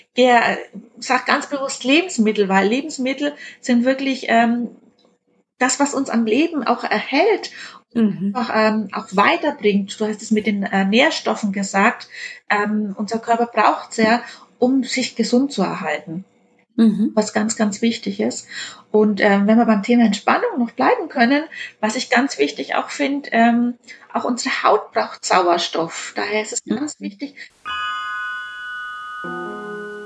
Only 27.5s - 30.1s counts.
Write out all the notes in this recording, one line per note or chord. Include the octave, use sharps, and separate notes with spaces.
C6 D#6 F#6 G#6 D#7 F#7
F3 B3
G#3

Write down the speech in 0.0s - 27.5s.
äh, sage ganz bewusst Lebensmittel, weil Lebensmittel sind wirklich ähm, das, was uns am Leben auch erhält mhm. auch, ähm, auch weiterbringt. Du hast es mit den äh, Nährstoffen gesagt. Ähm, unser Körper braucht es ja, um sich gesund zu erhalten. Mhm. Was ganz, ganz wichtig ist. Und ähm, wenn wir beim Thema Entspannung noch bleiben können, was ich ganz wichtig auch finde, ähm, auch unsere Haut braucht Sauerstoff. Daher ist es mhm. ganz wichtig,